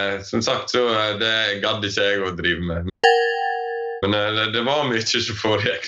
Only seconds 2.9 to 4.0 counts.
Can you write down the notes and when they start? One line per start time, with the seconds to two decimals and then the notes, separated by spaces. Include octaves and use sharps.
3.04 A#4 F#5 G5 G#6 A6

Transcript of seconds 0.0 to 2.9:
som sagt så det gadd ikke jeg å drive med.